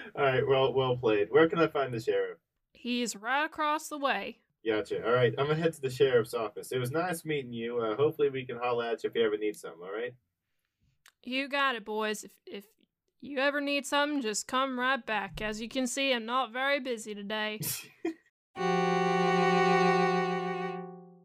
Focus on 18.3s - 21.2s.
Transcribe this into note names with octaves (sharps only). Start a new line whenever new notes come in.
F3 F#4 G4